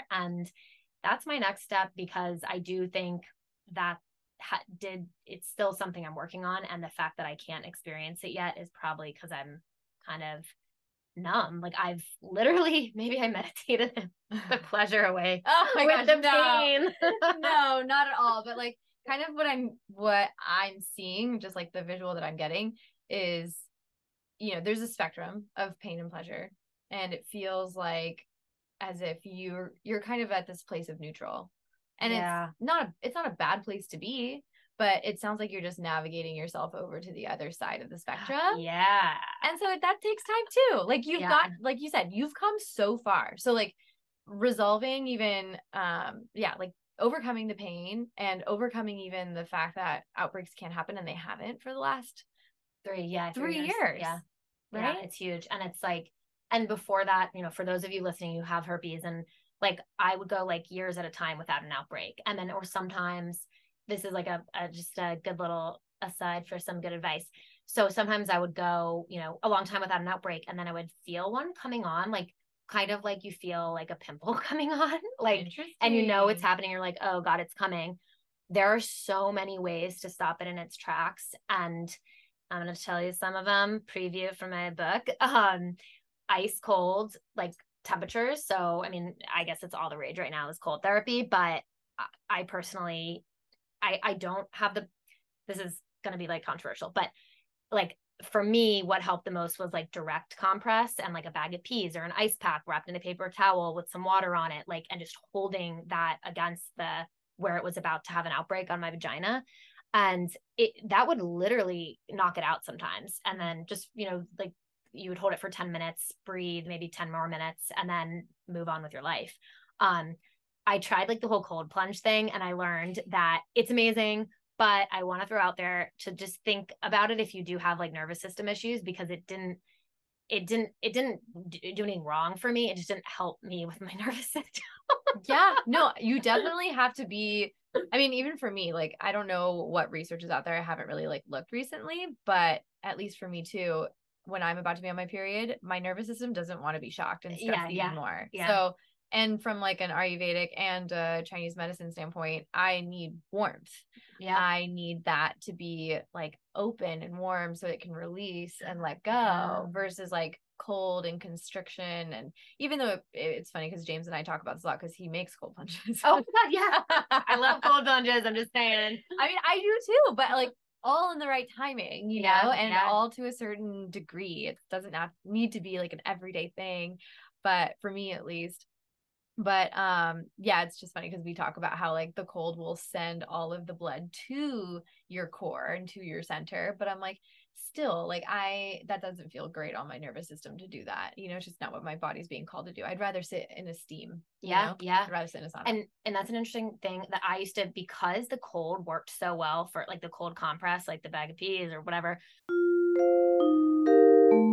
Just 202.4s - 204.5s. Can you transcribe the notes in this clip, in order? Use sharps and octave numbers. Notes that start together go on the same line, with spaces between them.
F4
C5 F5
D#4
G4 A#4 F5
A3